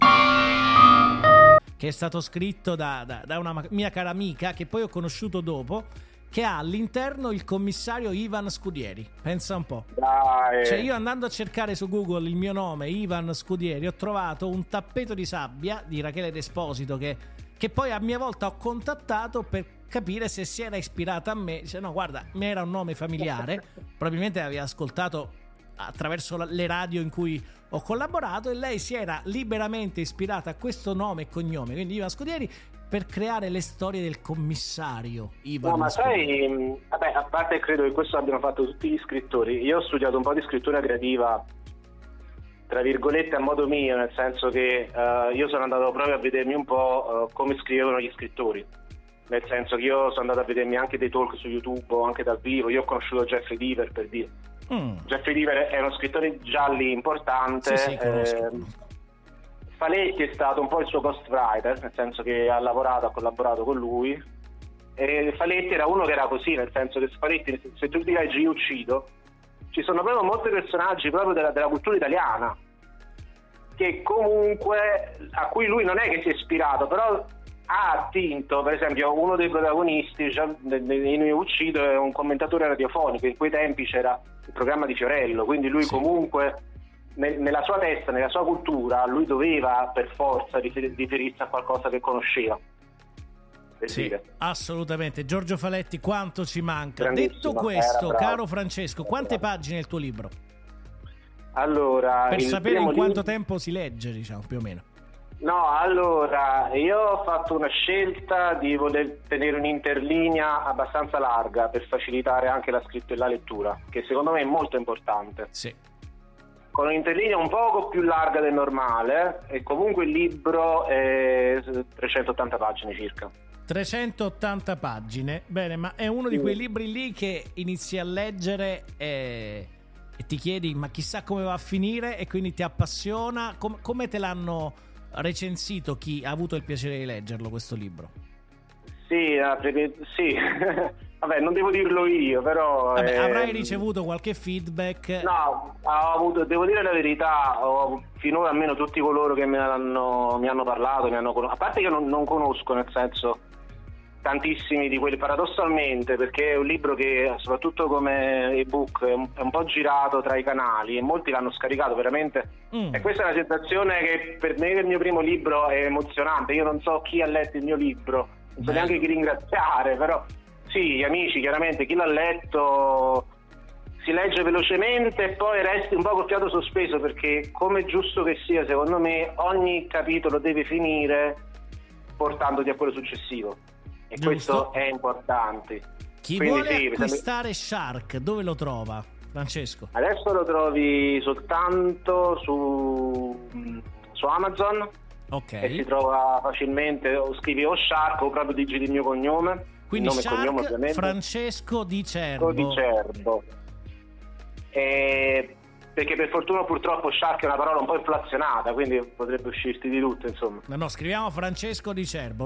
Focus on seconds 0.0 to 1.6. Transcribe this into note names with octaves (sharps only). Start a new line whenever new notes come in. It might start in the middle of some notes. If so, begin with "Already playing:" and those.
C4 D5 F5 C#6
G2 A#2 B3 D#6
A2 D3 D#5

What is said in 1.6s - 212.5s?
che è stato scritto da, da- da una mia cara amica che poi ho conosciuto dopo che ha all'interno il commissario Ivan Scudieri. Pensa un po' Dai. cioè io andando a cercare su Google il mio nome Ivan Scudieri ho trovato un tappeto di sabbia di Rachele Desposito che, che poi a mia volta ho contattato per capire se si era ispirata a me. Dice no guarda mi era un nome familiare. Probabilmente aveva ascoltato attraverso le radio in cui ho collaborato e lei si era liberamente ispirata a questo nome e cognome, quindi Ivan Scudieri, per creare le storie del commissario Ivan No, ma sai, mh, vabbè, a parte credo che questo abbiano fatto tutti gli scrittori, io ho studiato un po' di scrittura creativa, tra virgolette a modo mio, nel senso che eh, io sono andato proprio a vedermi un po' eh, come scrivevano gli scrittori, nel senso che io sono andato a vedermi anche dei talk su YouTube o anche dal vivo, io ho conosciuto Jeffrey Deaver per dire. Mm. Jeffrey Deaver è uno scrittore gialli importante. Sì, sì, conosco, eh, conosco. Faletti è stato un po' il suo ghostwriter, nel senso che ha lavorato, ha collaborato con lui. E Faletti era uno che era così, nel senso che Faletti, se tu ti leggi Io uccido, ci sono proprio molti personaggi proprio della, della cultura italiana che comunque a cui lui non è che si è ispirato, però ha attinto, per esempio, uno dei protagonisti in uccido è un commentatore radiofonico, in quei tempi c'era il programma di Fiorello, quindi lui Sì. comunque nella sua testa, nella sua cultura, lui doveva per forza rifer- riferirsi a qualcosa che conosceva. Sì, dire. assolutamente. Giorgio Faletti, quanto ci manca. Detto questo, caro Francesco, quante pagine è il tuo libro? Allora, Per sapere in quanto libro- tempo si legge, diciamo, più o meno. No, allora, io ho fatto una scelta di voler tenere un'interlinea abbastanza larga per facilitare anche la scrittura e la lettura, che secondo me è molto importante. Sì. Con un'interlinea un poco più larga del normale e comunque il libro è 380 pagine circa. 380 pagine. Bene, ma è uno di quei libri lì che inizi a leggere e, e ti chiedi, ma chissà come va a finire, e quindi ti appassiona. Com- come te l'hanno recensito chi ha avuto il piacere di leggerlo, questo libro? Sì, sì. vabbè, non devo dirlo io, però... Vabbè, ehm, avrai ricevuto qualche feedback. No, ho avuto, devo dire la verità, ho, finora almeno tutti coloro che mi hanno, mi hanno parlato, mi hanno conosciuto, a parte che non, non conosco nel senso tantissimi di quelli paradossalmente perché è un libro che soprattutto come ebook è un, è un po' girato tra i canali e molti l'hanno scaricato veramente Mm. e questa è una sensazione che per me il mio primo libro è emozionante io non so chi ha letto il mio libro non so neanche chi ringraziare però sì gli amici chiaramente chi l'ha letto si legge velocemente e poi resti un po' col fiato sospeso perché come giusto che sia secondo me ogni capitolo deve finire portandoti a quello successivo e Giusto. questo è importante Chi Quindi vuole sì, acquistare Shark, dove lo trova? Francesco. adesso lo trovi soltanto su, su Amazon Ok. e si trova facilmente o scrivi o Shark o proprio digiti il mio cognome Quindi nome cognome Shark ovviamente Francesco di Cerbo. di Cerbo E- perché per fortuna purtroppo Shark è una parola un po' inflazionata quindi potrebbe uscirti di tutto insomma No, no, scriviamo Francesco di Cerbo.